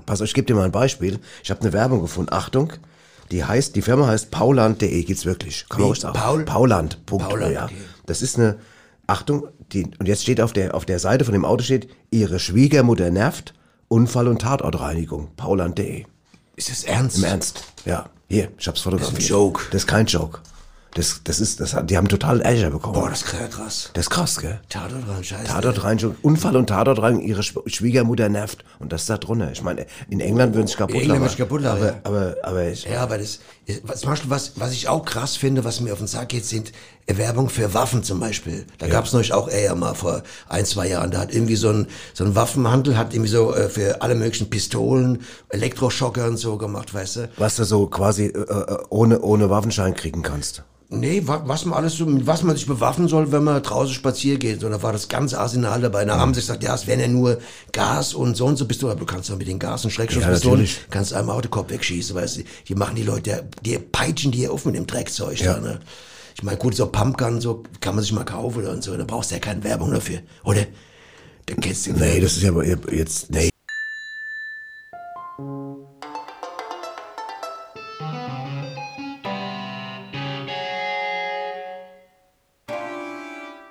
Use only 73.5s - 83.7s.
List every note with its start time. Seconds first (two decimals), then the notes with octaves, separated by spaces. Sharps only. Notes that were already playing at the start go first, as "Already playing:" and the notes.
73.69 A6
74.93 F5
75.16 C6
75.38 C#3
76.02 D3
76.15 A5
76.28 G4
76.43 F3
76.59 A3
76.71 F4
76.83 E5
76.98 G#3
77.18 A4
77.29 G4
77.43 E5
77.76 A4
78.00 D#3
78.12 B3
78.28 C3
78.45 C#3
78.62 C5
78.77 G#5
78.98 C#4
79.25 G3 B3 G4 E5
80.14 C#3 G4 G#4
80.48 G#4 C#5 F#5
82.69 C#4 D4 E4 F4 G4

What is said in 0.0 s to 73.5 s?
Ja. Pass auf, ich gebe dir mal ein Beispiel. Ich habe eine Werbung gefunden. Achtung, die heißt, die Firma heißt pauland.de. Gibt's wirklich? Kann man ruhig sagen. Paul? Pauland. Punkt, Pauland, ja. okay. Das ist eine, Achtung, die, und jetzt steht auf der, auf der Seite von dem Auto steht, ihre Schwiegermutter nervt, Unfall- und Tatortreinigung. Pauland.de. Ist das ernst? Im Ernst. Ja. Hier, ich hab's fotografiert. Das ist ein Joke. Das ist kein Joke. Das, das ist, das, die haben total Ärger bekommen. Boah, das ist krass. Das ist krass, gell? Tatort rein, scheiße. Tatortreinigung, Unfall und Tatortreinigung, ihre Schw- Schwiegermutter nervt. Und das ist da drunter. Ich meine, in England würden sich kaputt In England lachen. würden sich kaputt lachen, aber, aber, aber ich, Ja, aber das, was, zum Beispiel, was, was ich auch krass finde, was mir auf den Sack geht, sind Werbung für Waffen zum Beispiel. Da gab's neulich auch eher mal vor ein, zwei Jahren. Da hat irgendwie so ein, so ein Waffenhandel, hat irgendwie so äh, für alle möglichen Pistolen, Elektroschocker und so gemacht, weißt du? was du so quasi äh, äh, ohne, ohne Waffenschein kriegen kannst. Nee, wa was man alles so, mit was man sich bewaffnen soll, wenn man draußen spazieren geht. Und da war das ganze Arsenal dabei. Da haben sie gesagt, ja, es wären ja nur Gas und so und so Pistolen. Aber du kannst doch mit den Gas- und Schreckschusspistolen, natürlich. kannst einem Autokopf wegschießen, weißt du. Die machen die Leute, die peitschen die auf mit dem Dreckzeug Ja. da, ne? Ich meine, gut, so Pumpgun, so kann man sich mal kaufen und so. Da brauchst du ja keine Werbung dafür, oder? Da kennst du Nee, das ist ja aber jetzt, das nee.